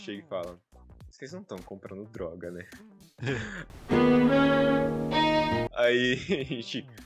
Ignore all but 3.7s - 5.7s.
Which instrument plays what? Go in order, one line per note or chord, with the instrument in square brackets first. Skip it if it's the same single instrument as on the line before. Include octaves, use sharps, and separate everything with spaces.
[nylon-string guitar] D#3 A#3 F4 G#4 B4 [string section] B3
[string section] C#4
D#4
[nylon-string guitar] A#2